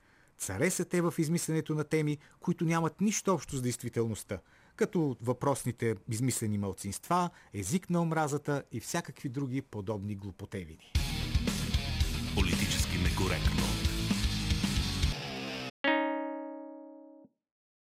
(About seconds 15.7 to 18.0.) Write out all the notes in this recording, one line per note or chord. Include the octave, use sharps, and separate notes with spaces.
C#4 D#4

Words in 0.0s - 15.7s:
Царе са те в измисленето на теми, които нямат нищо общо с действителността, като въпросните измислени малцинства, език на омразата и всякакви други подобни глупотевини. Политически некоректно.